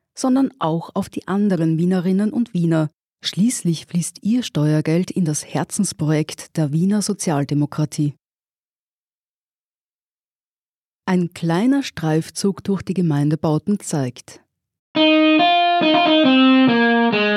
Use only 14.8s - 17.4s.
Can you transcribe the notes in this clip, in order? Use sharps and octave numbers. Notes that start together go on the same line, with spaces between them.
D#4
F4
D#4
F4
D#4
C4
A#3
G#3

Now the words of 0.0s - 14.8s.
sondern auch auf die anderen Wienerinnen und Wiener. Schließlich fließt ihr Steuergeld in das Herzensprojekt der Wiener Sozialdemokratie. Ein kleiner Streifzug durch die Gemeindebauten zeigt,